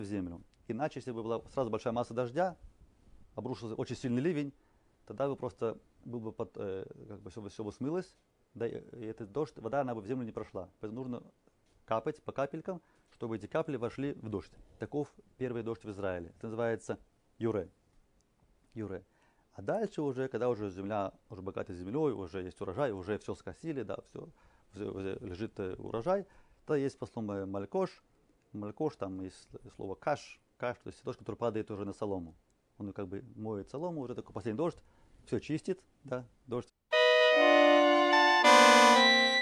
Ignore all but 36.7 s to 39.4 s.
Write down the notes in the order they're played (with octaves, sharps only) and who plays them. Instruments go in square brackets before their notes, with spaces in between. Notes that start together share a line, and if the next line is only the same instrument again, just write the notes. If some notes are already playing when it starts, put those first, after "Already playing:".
[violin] B4 [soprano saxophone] D#5
[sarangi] D4 [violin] F4 F#5
[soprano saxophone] A5
[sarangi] A#3 [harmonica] B3 [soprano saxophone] D4 [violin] C5
[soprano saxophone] C4 [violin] B6